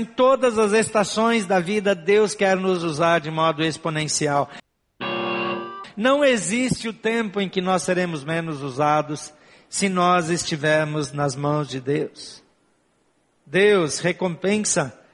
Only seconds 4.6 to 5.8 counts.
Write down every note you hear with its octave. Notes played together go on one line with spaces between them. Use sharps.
C2 A#2 G4 C#5 B5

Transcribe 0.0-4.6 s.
todas as estações da vida Deus quer nos usar de modo exponencial.